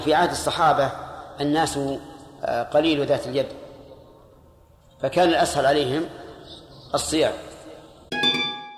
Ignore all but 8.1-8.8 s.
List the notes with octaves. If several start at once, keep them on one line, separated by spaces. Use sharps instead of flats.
G#5
D6
D6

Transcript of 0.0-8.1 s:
في عهد الصحابة الناس آه، قليل ذات اليد فكان الأسهل عليهم الصيام.